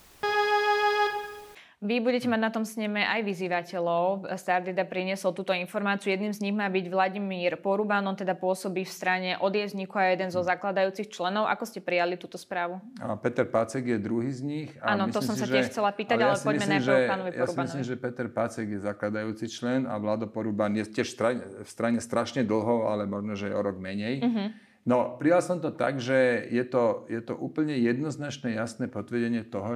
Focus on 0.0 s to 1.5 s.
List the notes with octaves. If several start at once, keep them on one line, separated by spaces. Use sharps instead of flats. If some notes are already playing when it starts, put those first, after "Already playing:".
G#4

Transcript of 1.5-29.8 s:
Vy budete mať na tom sneme aj vyzývateľov. Stardida priniesol túto informáciu. Jedným z nich má byť Vladimír Poruban, on teda pôsobí v strane odjezníku a jeden zo zakladajúcich členov. Ako ste prijali túto správu? A Peter Pácek je druhý z nich. Áno, to som si, sa tiež chcela pýtať, ale, ale ja poďme najprv pánovi Porubanovi. Ja si myslím, že Peter Pácek je zakladajúci člen a Vlado Poruban je tiež v strane strašne dlho, ale možno, že je o rok menej. Uh-huh. No, prijal som to tak, že je to, je to úplne jednoznačné jasné potvrdenie toho,